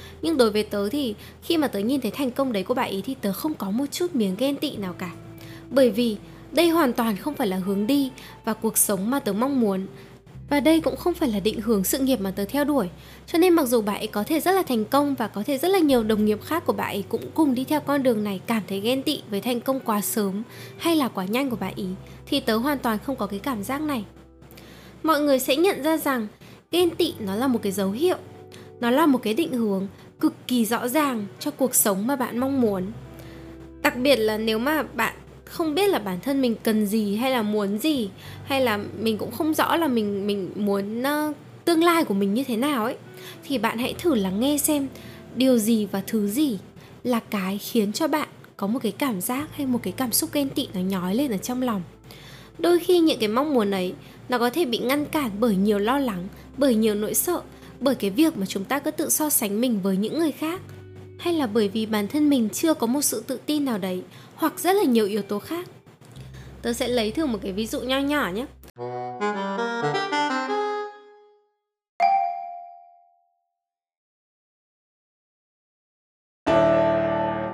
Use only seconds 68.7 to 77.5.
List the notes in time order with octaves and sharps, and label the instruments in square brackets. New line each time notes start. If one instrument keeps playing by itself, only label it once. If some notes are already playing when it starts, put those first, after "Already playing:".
[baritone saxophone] B2
G#3
G3
A#3
D3
G4
D4
C4
G#4
[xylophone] F5 G5
[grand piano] D#1 D#2 D4 E4 A4 A5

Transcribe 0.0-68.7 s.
Nhưng đối với tớ thì khi mà tớ nhìn thấy thành công đấy của bà ý thì tớ không có một chút miếng ghen tị nào cả. Bởi vì đây hoàn toàn không phải là hướng đi và cuộc sống mà tớ mong muốn và đây cũng không phải là định hướng sự nghiệp mà tớ theo đuổi. Cho nên mặc dù bà ấy có thể rất là thành công và có thể rất là nhiều đồng nghiệp khác của bà ấy cũng cùng đi theo con đường này cảm thấy ghen tị với thành công quá sớm hay là quá nhanh của bà ấy, thì tớ hoàn toàn không có cái cảm giác này. Mọi người sẽ nhận ra rằng ghen tị nó là một cái dấu hiệu, nó là một cái định hướng cực kỳ rõ ràng cho cuộc sống mà bạn mong muốn. Đặc biệt là nếu mà bạn không biết là bản thân mình cần gì hay là muốn gì hay là mình cũng không rõ là mình mình muốn uh, tương lai của mình như thế nào ấy. Thì bạn hãy thử lắng nghe xem điều gì và thứ gì là cái khiến cho bạn có một cái cảm giác hay một cái cảm xúc ghen tị nó nhói lên ở trong lòng. Đôi khi những cái mong muốn ấy nó có thể bị ngăn cản bởi nhiều lo lắng bởi nhiều nỗi sợ bởi cái việc mà chúng ta cứ tự so sánh mình với những người khác hay là bởi vì bản thân mình chưa có một sự tự tin nào đấy, hoặc rất là nhiều yếu tố khác? Tớ sẽ lấy thử một cái ví dụ nho nhỏ nhé.